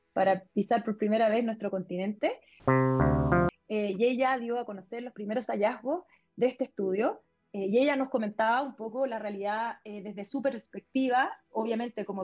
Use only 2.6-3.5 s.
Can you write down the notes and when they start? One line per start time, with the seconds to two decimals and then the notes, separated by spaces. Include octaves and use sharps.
2.68 C3
3.00 D2
3.32 F3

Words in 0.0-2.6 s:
para pisar por primera vez nuestro continente.